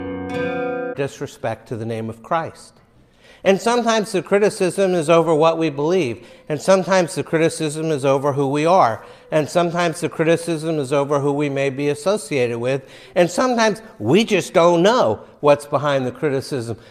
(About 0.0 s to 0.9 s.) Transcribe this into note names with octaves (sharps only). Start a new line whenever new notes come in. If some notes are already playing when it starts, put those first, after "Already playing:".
Already playing: F#2 B3 F4
F3 B3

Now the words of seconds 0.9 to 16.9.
disrespect to the name of Christ. And sometimes the criticism is over what we believe, and sometimes the criticism is over who we are, and sometimes the criticism is over who we may be associated with, and sometimes we just don't know what's behind the criticism.